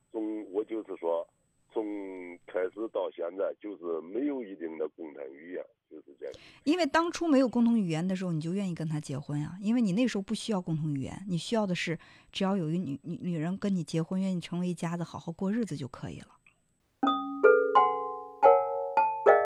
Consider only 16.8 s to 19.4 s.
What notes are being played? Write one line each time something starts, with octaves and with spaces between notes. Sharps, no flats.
C#4 D#6
G#4 A4 B4
F#5 G#5 C6
A#4 C#5 F#5 G#5 A5
A5
G#4 A#4 D5 D#5 F5 G5